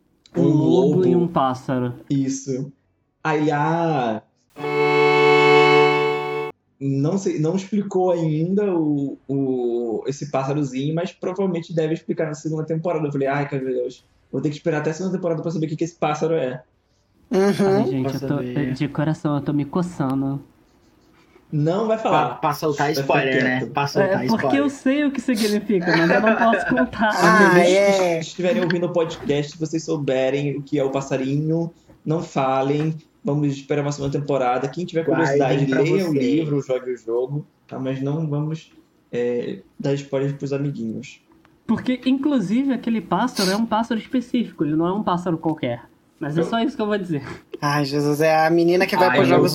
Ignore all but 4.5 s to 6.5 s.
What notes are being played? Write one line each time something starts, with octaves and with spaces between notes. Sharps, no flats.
D3 F#4 A4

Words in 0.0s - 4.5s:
Um lobo e um pássaro. Isso. Aí, ah,